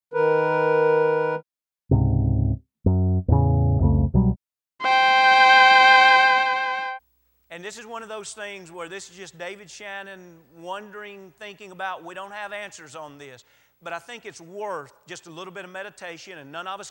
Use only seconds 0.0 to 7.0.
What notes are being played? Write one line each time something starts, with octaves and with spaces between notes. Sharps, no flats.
D#3 A#4 B4
C#2 G#2 C3
F#2
E2 A2 C#3
C2 F2 C#3 A3
C2 B2 F#3 G3
C5 G5